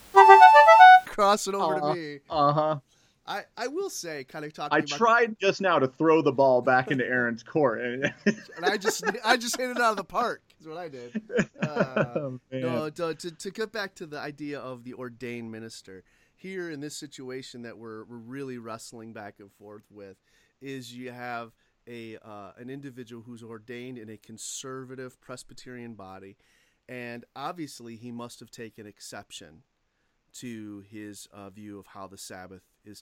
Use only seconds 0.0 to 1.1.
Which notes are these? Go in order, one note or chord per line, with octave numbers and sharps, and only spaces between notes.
G4 B5
A5
G4
F#5
D5
E5
F#5